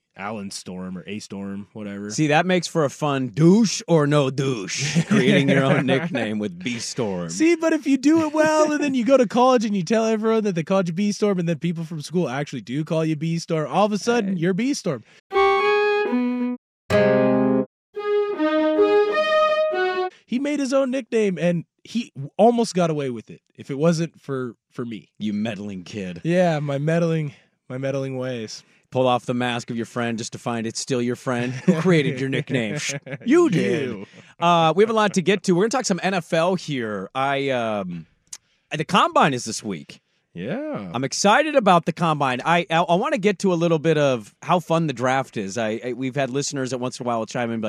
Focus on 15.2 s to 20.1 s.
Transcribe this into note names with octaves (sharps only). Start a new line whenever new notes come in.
G4 C#6
G#4
B3
C3 G#3
G#4
D#4
G#4
D#5
F#4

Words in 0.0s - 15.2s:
Alan Storm or A Storm, whatever. See, that makes for a fun douche or no douche, creating your own nickname with B Storm. See, but if you do it well, and then you go to college and you tell everyone that they called you B Storm, and then people from school actually do call you B Storm, all of a sudden you're B Storm.